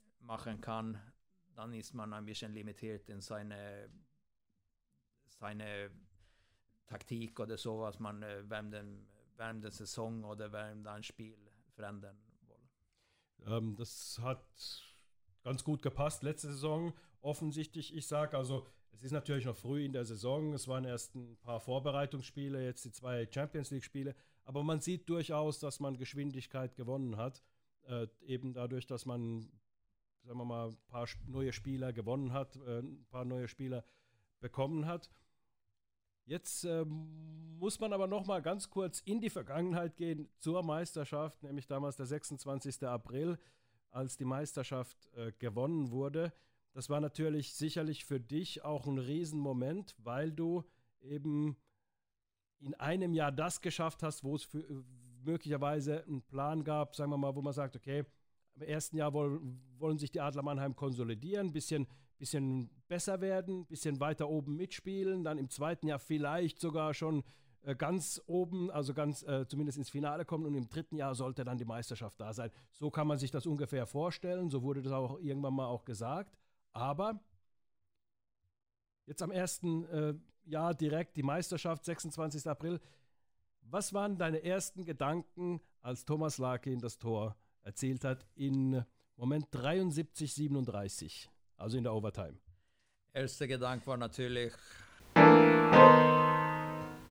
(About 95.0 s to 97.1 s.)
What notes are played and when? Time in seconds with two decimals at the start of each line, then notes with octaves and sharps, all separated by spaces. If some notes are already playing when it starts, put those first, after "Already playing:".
95.16 E3 A3 A#3 D4
95.72 D#3 B3 D#4 A4 C5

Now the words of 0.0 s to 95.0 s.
machen kann, dann ist man ein bisschen limitiert in seine, seine Taktik oder so, was man äh, während, dem, während der Saison oder während ein Spiel verändern wollen. Ähm, das hat ganz gut gepasst letzte Saison. Offensichtlich, ich sage also, es ist natürlich noch früh in der Saison. Es waren erst ein paar Vorbereitungsspiele, jetzt die zwei Champions League-Spiele. Aber man sieht durchaus, dass man Geschwindigkeit gewonnen hat. Äh, eben dadurch, dass man, sagen wir mal, ein paar neue Spieler gewonnen hat, äh, ein paar neue Spieler bekommen hat. Jetzt äh, muss man aber noch mal ganz kurz in die Vergangenheit gehen zur Meisterschaft, nämlich damals der 26. April, als die Meisterschaft äh, gewonnen wurde. Das war natürlich sicherlich für dich auch ein Riesenmoment, weil du eben in einem Jahr das geschafft hast, wo es für, äh, möglicherweise einen Plan gab, sagen wir mal, wo man sagt, okay, im ersten Jahr wollen, wollen sich die Adler Mannheim konsolidieren, ein bisschen, bisschen besser werden, bisschen weiter oben mitspielen, dann im zweiten Jahr vielleicht sogar schon äh, ganz oben, also ganz äh, zumindest ins Finale kommen und im dritten Jahr sollte dann die Meisterschaft da sein. So kann man sich das ungefähr vorstellen, so wurde das auch irgendwann mal auch gesagt. Aber jetzt am ersten äh, Jahr direkt die Meisterschaft, 26. April. Was waren deine ersten Gedanken, als Thomas Larkin das Tor erzielt hat in Moment 73, 37, also in der Overtime. Erster Gedanke war natürlich